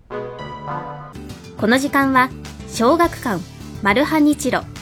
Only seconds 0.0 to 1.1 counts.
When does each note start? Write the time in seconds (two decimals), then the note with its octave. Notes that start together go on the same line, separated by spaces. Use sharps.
0.10 B2 G#3 B3
0.39 D2 B5
0.67 D3 F3 B3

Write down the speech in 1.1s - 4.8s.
この時間は小学館マルハニチロ